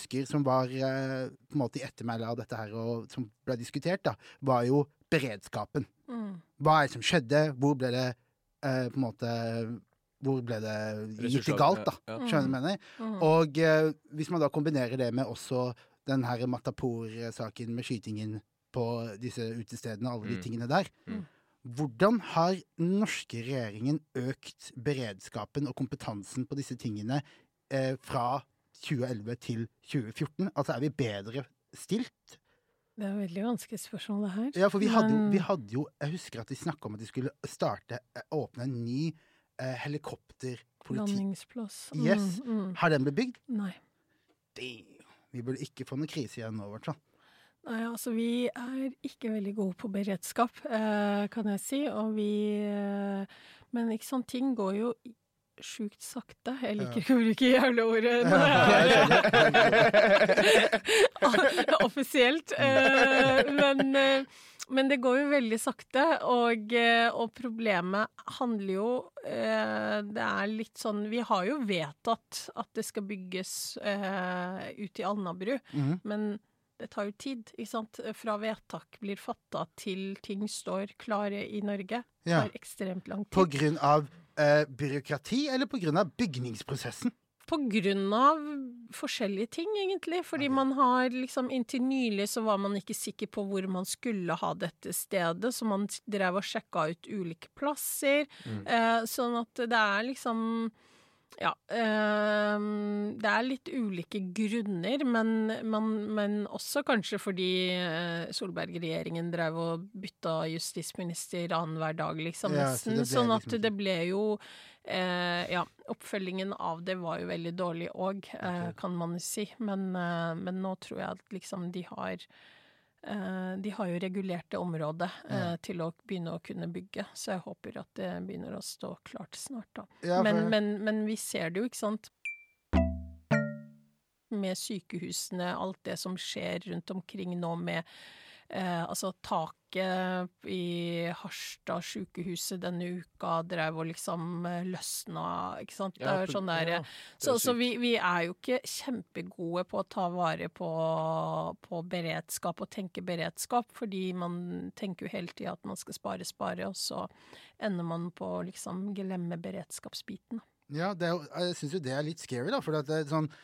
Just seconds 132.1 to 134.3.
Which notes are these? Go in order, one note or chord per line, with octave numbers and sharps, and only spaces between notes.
D7
D#2 F#3 B3 E5
D3 A3 D5 F6 A#6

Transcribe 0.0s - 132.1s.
husker som var eh, på en måte i ettermælet av dette her, og som ble diskutert, da, var jo beredskapen. Mm. Hva er det som skjedde? Hvor ble det eh, på en måte hvor ble det gitt det galt, da? Ja, ja. Skjønner du hva jeg mener? Mm. Og eh, hvis man da kombinerer det med også den her Matapour-saken med skytingen på disse utestedene, alle de mm. tingene der, mm. Hvordan har den norske regjeringen økt beredskapen og kompetansen på disse tingene eh, fra 2011 til 2014? Altså, er vi bedre stilt? Det er et veldig vanskelig spørsmål, det her. Ja, for vi hadde, vi hadde jo Jeg husker at vi snakka om at de skulle starte, eh, åpne en ny eh, helikopterpoliti... Landingsplass. Mm, yes. Mm. Har den blitt bygd? Nei. Damn. Vi burde ikke få noen krise igjen nå, i hvert fall. Nei, altså vi er ikke veldig gode på beredskap, eh, kan jeg si. Og vi eh, Men ikke sånn, ting går jo sjukt sakte. Jeg liker ikke å bruke jævla ordet offisielt. Eh, men, men, det går jo veldig sakte, og, og, problemet handler jo Det er litt sånn Vi har jo vedtatt at det skal bygges ut i Alnabru, mm. men det tar jo tid, ikke sant. Fra vedtak blir fatta til ting står klare i Norge. Det ja. ekstremt lang tid. På grunn av eh, byråkrati, eller på grunn av bygningsprosessen? På grunn av forskjellige ting, egentlig. Fordi okay. man har liksom Inntil nylig så var man ikke sikker på hvor man skulle ha dette stedet, så man drev og sjekka ut ulike plasser. Mm. Eh, sånn at det er liksom ja. Øh, det er litt ulike grunner, men, men, men også kanskje fordi eh, Solberg-regjeringen drev og bytta justisminister annenhver dag, liksom, ja, nesten. Så sånn at liksom det ble jo øh, Ja, oppfølgingen av det var jo veldig dårlig òg, øh, okay. kan man jo si. Men, men, nå tror jeg at liksom de har Eh, de har jo regulert det området ja. Eh, til å begynne å kunne bygge, så jeg håper at det begynner å stå klart snart, da. Ja, for... men, men, men, vi ser det jo, ikke sant,